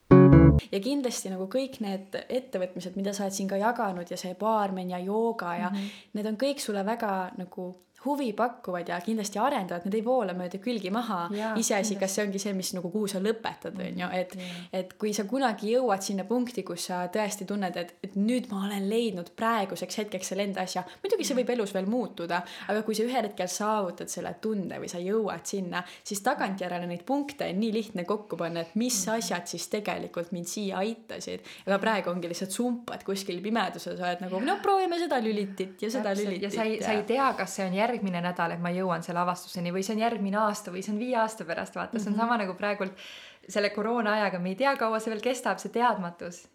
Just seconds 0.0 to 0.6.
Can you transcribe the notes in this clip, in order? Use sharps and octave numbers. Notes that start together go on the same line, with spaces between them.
C#3 F#3
D2 E3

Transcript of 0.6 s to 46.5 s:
ja kindlasti nagu kõik need ettevõtmised, mida sa oled siin ka jaganud ja see baarmen ja jooga ja mm -hmm. need on kõik sulle väga nagu huvi pakkuvad ja kindlasti arendavad, need ei voola mööda külgi maha. iseasi, kas see ongi see, mis nagu, kuhu sa lõpetad, on ju, et, et kui sa kunagi jõuad sinna punkti, kus sa tõesti tunned, et, et nüüd ma olen leidnud praeguseks hetkeks selle enda asja. muidugi see võib elus veel muutuda, aga kui sa ühel hetkel saavutad selle tunde või sa jõuad sinna, siis tagantjärele neid punkte on nii lihtne kokku panna, et mis mm. asjad siis tegelikult mind siia aitasid. aga praegu ongi lihtsalt sumpad kuskil pimeduses, oled nagu no proovime seda lülitit ja seda Täpselt. lülitit. ja sa ei, sa ei tea, kas see on järg järgmine nädal, et ma jõuan selle avastuseni või see on järgmine aasta või see on viie aasta pärast, vaata, see on mm -hmm. sama nagu praegult selle koroona ajaga, me ei tea, kaua see veel kestab, see teadmatus.